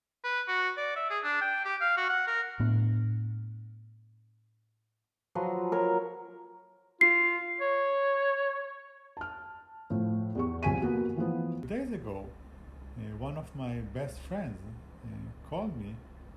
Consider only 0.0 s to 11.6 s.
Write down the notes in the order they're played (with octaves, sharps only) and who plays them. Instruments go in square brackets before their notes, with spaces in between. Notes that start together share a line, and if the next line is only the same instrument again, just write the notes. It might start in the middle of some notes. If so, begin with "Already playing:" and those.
[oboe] B4
F#4
D5
E5
G#4
D4
G5
G4
F5
F#4
F#5
A#4
[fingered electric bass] A2 B3 D4
[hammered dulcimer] F3 F#3 B4 C6
F#4 A#4 C#5
[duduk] F4 [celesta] C7
[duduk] C#5
[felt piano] A5 F6
A2 F3
E2 G4 C#6
C2 F3 G#5 B6 D#7
A#3 B3 F#4
E3 F3 B3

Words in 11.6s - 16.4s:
days ago, uh, one of my best friends uh, called me